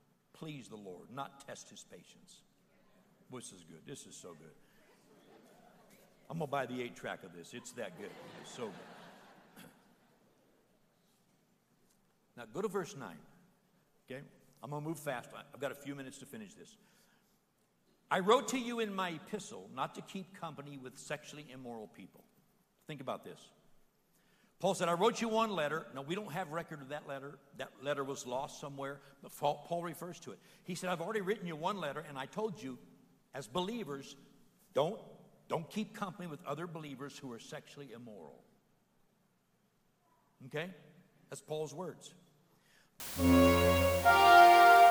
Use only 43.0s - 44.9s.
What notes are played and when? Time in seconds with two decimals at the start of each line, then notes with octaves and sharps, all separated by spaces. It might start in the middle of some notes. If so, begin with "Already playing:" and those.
43.18 F2 C#5
44.05 F4 G4 A#4 F5